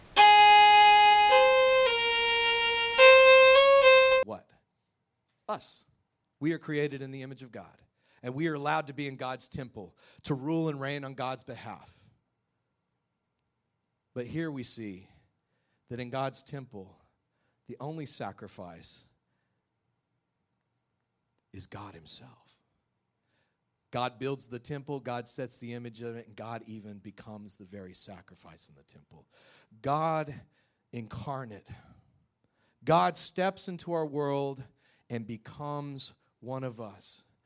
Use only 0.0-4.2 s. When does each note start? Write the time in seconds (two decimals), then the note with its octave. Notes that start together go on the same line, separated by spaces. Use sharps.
0.17 G#4
1.29 C5
1.86 A#4
2.98 C5
3.55 C#5
3.83 C5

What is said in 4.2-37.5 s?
what? Us. We are created in the image of God, and we are allowed to be in God's temple to rule and reign on God's behalf. But here we see that in God's temple, the only sacrifice is God Himself. God builds the temple, God sets the image of it, and God even becomes the very sacrifice in the temple. God incarnate. God steps into our world and becomes one of us.